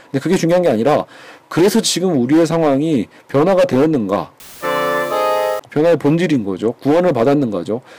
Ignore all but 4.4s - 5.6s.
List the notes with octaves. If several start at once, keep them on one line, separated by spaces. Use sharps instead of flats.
D3 F3 C4 A4 D5
G#4 A4 C5 D#5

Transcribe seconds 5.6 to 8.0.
변화의 본질인 거죠. 구원을 받았는 거죠.